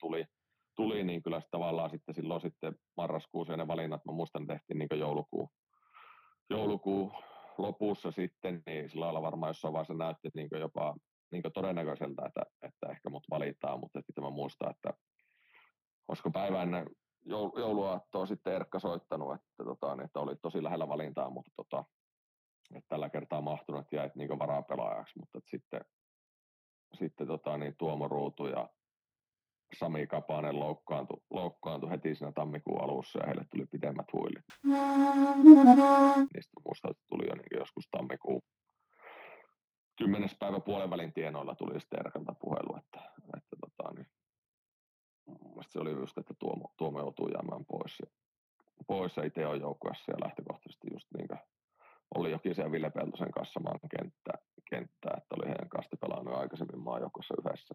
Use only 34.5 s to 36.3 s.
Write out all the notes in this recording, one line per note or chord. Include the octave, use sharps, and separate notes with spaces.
C#4
D#4
C#4
B3
C#4